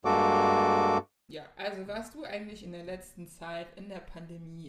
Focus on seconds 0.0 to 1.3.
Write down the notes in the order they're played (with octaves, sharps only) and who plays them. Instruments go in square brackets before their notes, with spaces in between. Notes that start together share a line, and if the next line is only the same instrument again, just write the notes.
[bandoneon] G2 G#3 A#3 F#4 A4 D6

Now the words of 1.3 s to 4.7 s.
ja, also warst du eigentlich in der letzten Zeit in der Pandemie